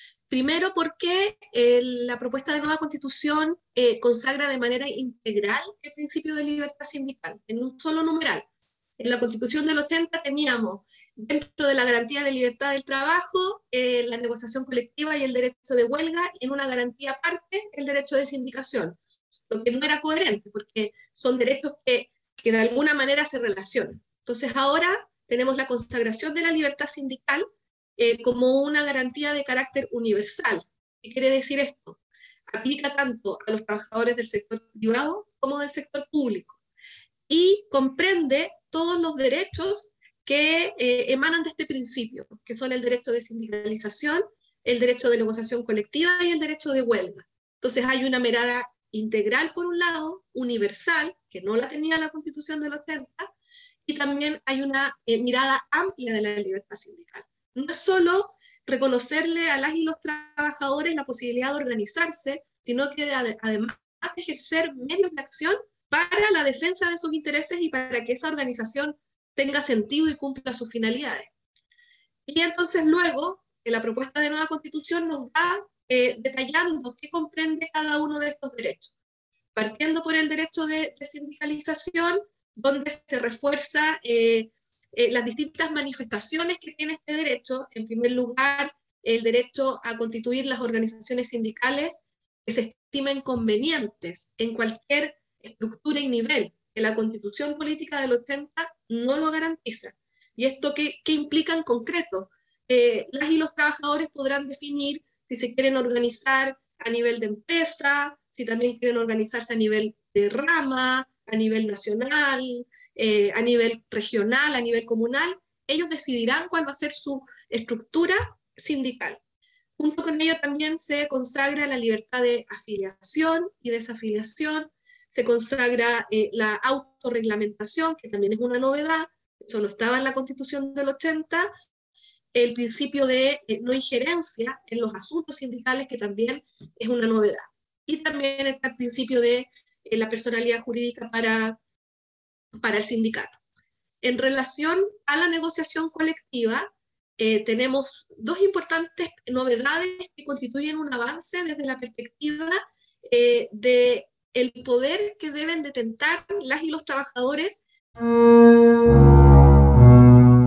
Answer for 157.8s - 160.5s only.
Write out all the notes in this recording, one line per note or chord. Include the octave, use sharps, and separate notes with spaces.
A#3
C#2
B2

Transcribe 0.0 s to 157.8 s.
Primero porque la propuesta de nueva constitución eh, consagra de manera integral el principio de libertad sindical, en un solo numeral. En la constitución del 80 teníamos dentro de la garantía de libertad del trabajo, eh, la negociación colectiva y el derecho de huelga, y en una garantía aparte, el derecho de sindicación, lo que no era coherente, porque son derechos que, que de alguna manera se relacionan. Entonces ahora tenemos la consagración de la libertad sindical eh, como una garantía de carácter universal. ¿Qué quiere decir esto? Aplica tanto a los trabajadores del sector privado como del sector público y comprende todos los derechos que eh, emanan de este principio, que son el derecho de sindicalización, el derecho de negociación colectiva y el derecho de huelga. Entonces hay una mirada integral por un lado, universal, que no la tenía la constitución del 80, y también hay una eh, mirada amplia de la libertad sindical. No es solo reconocerle a las y los trabajadores la posibilidad de organizarse, sino que además de ejercer medios de acción para la defensa de sus intereses y para que esa organización tenga sentido y cumpla sus finalidades. Y entonces luego, la propuesta de nueva constitución nos da eh, detallando qué comprende cada uno de estos derechos. Partiendo por el derecho de, sindicalización, donde se refuerza eh, eh, las distintas manifestaciones que tiene este derecho. En primer lugar, el derecho a constituir las organizaciones sindicales que se estimen convenientes en cualquier estructura y nivel, que la constitución política del 80 no lo garantiza. ¿Y esto qué, qué implica en concreto? las y los trabajadores podrán definir si se quieren organizar a nivel de empresa, si también quieren organizarse a nivel de rama, a nivel nacional, eh, a nivel regional, a nivel comunal, ellos decidirán cuál va a ser su estructura sindical. Junto con ello también se consagra la libertad de afiliación y desafiliación, se consagra eh, la autorreglamentación, que también es una novedad, eso no estaba en la constitución del 80, el principio de eh, no injerencia en los asuntos sindicales, que también es una novedad. Y también está el principio de eh, la personalidad jurídica para, para el sindicato. En relación a la negociación colectiva, tenemos dos importantes novedades que constituyen un avance desde la perspectiva de el poder que deben detentar las y los trabajadores